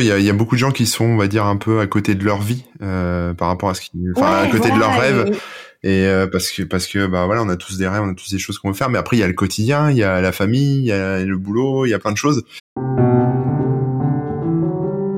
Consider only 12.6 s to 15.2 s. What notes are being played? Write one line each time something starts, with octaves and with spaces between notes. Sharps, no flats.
C3
B2
C3
D3
C3
D3
D3
E3
F#3
G3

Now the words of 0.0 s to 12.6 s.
Il y a, y a beaucoup de gens qui sont on va dire un peu à côté de leur vie euh, par rapport à ce qui enfin à côté de leurs rêves. et, euh, parce que parce que bah voilà on a tous des rêves on a tous des choses qu'on veut faire mais après il y a le quotidien il y a la famille il y a le boulot il y a plein de choses